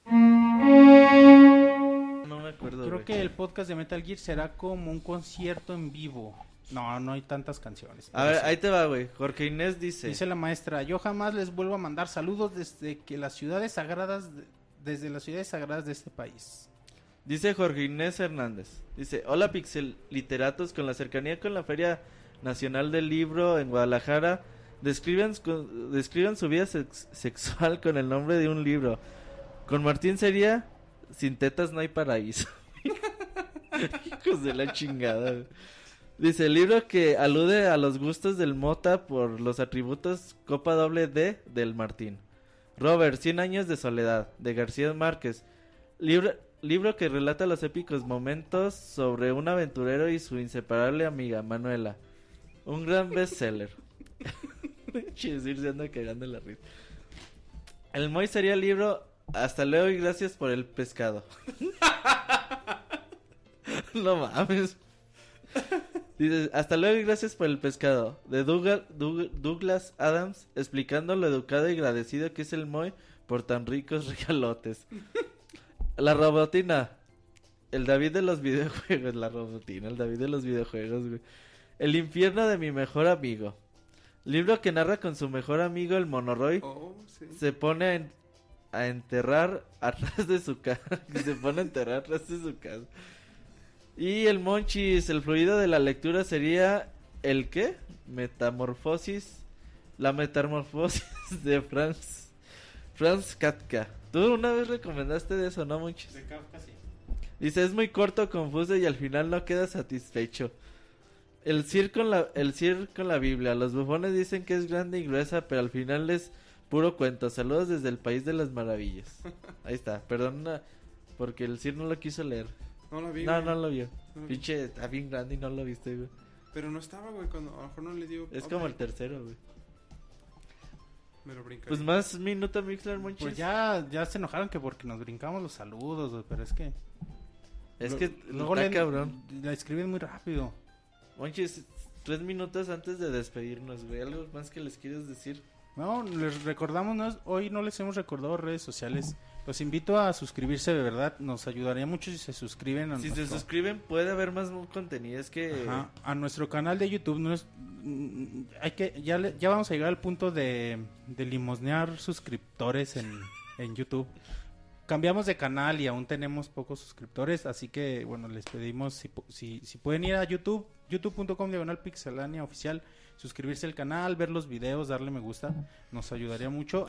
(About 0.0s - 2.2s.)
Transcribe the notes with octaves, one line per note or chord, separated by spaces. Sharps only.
A#3
C#4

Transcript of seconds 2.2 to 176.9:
no me acuerdo. Creo güey. que el podcast de Metal Gear será como un concierto en vivo. No, no hay tantas canciones. A ver, sí. ahí te va, güey. Jorge Inés dice. Dice la maestra, yo jamás les vuelvo a mandar saludos desde que las ciudades sagradas, de- desde las ciudades sagradas de este país. Dice Jorge Inés Hernández. Dice, hola Pixel Literatos, con la cercanía con la Feria Nacional del Libro en Guadalajara, describan, su- describan su vida sex- sexual con el nombre de un libro. Con Martín sería, sin tetas no hay paraíso. Hijos de la chingada. Dice, el libro que alude a los gustos del Mota por los atributos Copa Doble D del Martín. Robert, Cien años de soledad, de García Márquez. Libro, libro que relata los épicos momentos sobre un aventurero y su inseparable amiga, Manuela. Un gran bestseller. Se anda cagando la risa. El Moy sería el libro Hasta luego y gracias por el pescado. no mames. Hasta luego y gracias por el pescado. De Dougal- Doug- Douglas Adams, explicando lo educado y agradecido que es el Moy por tan ricos regalotes. La robotina. El David de los videojuegos. La robotina, el David de los videojuegos, güey. El infierno de mi mejor amigo. Libro que narra con su mejor amigo, el Monoroy. Oh, sí. Se pone a, en- a enterrar atrás de su casa. se pone a enterrar atrás de su casa. Y el Monchis, el fluido de la lectura sería. ¿El qué? Metamorfosis. La metamorfosis de Franz. Franz Katka. Tú una vez recomendaste de eso, ¿no, Monchis? De Kafka, sí. Dice, es muy corto, confuso y al final no queda satisfecho. El Sir con la, el Sir con la Biblia. Los bufones dicen que es grande y gruesa, pero al final es puro cuento. Saludos desde el país de las maravillas. Ahí está, perdona, porque el Sir no lo quiso leer. No la vi, No, güey. no lo vio. No lo vi. Pinche, está bien grande y no lo viste, güey. Pero no estaba, güey, cuando a lo mejor no le dio... Es como el tercero, güey. Me lo brincaría. Pues más minuto Mixler, Monchis. Pues ya, ya se enojaron que porque nos brincamos los saludos, güey, pero es que... Es lo- que luego está le, cabrón. la escriben muy rápido. Monchis, tres minutos antes de despedirnos, güey. ¿Algo más que les quieres decir? No, les recordamos, no, hoy no les hemos recordado redes sociales. Los invito a suscribirse, de verdad. Nos ayudaría mucho si se suscriben a Si se suscriben, puede haber más contenido. Es que. Ajá, a nuestro canal de YouTube. No es, mm, hay que, ya, le- ya vamos a llegar al punto de, de limosnear suscriptores en, en YouTube. Cambiamos de canal y aún tenemos pocos suscriptores, así que bueno, les pedimos si, si, si pueden ir a YouTube, youtube.com diagonal pixelania oficial, suscribirse al canal, ver los videos, darle me gusta, nos ayudaría mucho.